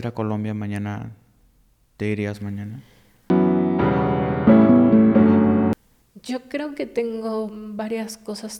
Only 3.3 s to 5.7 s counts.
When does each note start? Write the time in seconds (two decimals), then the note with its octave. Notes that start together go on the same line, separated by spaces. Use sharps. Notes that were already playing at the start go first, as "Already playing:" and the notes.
Already playing: F#2 E3 F#3 B3
3.78 E1 E2 C#3 G3 B3
4.47 A1 A2 G3 A3 C#4 E4
4.69 B3
4.92 A3
5.14 G1 F#2 D3 F#3 A3 C#4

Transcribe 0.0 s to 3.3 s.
ir a Colombia mañana, ¿te irías mañana?